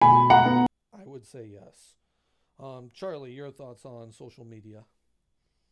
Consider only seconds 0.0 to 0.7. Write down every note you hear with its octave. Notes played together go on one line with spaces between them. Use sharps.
B2 G#5 B5
F#5 A#5
B3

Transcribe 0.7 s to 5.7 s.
I would say yes. Um, Charlie, your thoughts on social media?